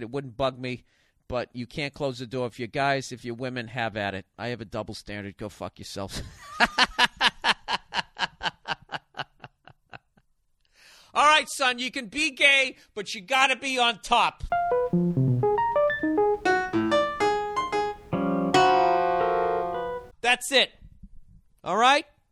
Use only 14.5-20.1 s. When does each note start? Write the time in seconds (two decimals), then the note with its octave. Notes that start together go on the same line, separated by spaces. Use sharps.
14.52 F5
14.72 B4
14.93 F3
15.17 C3
15.28 B2
15.43 G#4
15.58 A#5
15.76 D5
15.90 A6
16.03 D#4
16.18 G#4
16.45 F#4
16.73 A2
16.91 D5
17.20 G#4
17.56 C6
17.72 G#4
18.13 F3 G3 C#4
18.54 F3 F4 F#4 A#5 B5
19.21 A4 A#4
19.74 B4